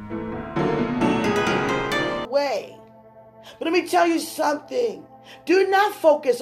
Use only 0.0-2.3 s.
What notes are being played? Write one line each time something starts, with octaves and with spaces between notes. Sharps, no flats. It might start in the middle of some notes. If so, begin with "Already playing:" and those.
Already playing: G#2
E3 A3
D2
D3 F#3 A#3
B2
F#3 A3 D4
C#2 G#4
B4
C#3 F#3 A#4
C3 C5
F3 A#3 D#4 D5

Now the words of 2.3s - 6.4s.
way. But let me tell you something. Do not focus